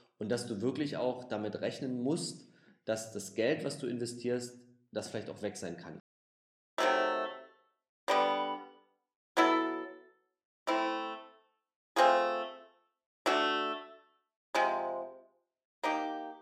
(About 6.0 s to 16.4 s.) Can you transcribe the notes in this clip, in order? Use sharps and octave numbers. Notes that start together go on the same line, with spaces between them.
C3 D#3 F#3 A3
D3 G3 B3
F#3 B3 E4 A4
A3 C4 E4
A3 C4 F4 G#4
A3 D4 F#4
C3 F3 G#3
A#3 D#4 G4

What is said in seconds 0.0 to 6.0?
und dass du wirklich auch damit rechnen musst, dass das Geld, was du investierst, das vielleicht auch weg sein kann.